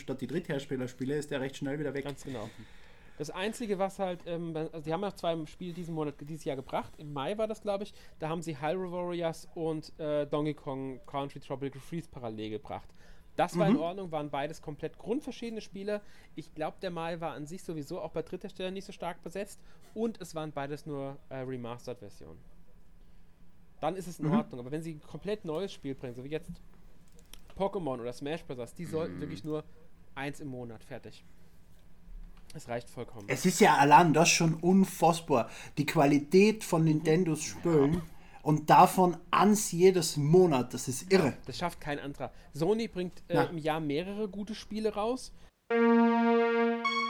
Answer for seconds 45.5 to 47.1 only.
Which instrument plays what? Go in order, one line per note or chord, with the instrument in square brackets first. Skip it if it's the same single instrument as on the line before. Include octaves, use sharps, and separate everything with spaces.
[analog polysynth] A#3
C#6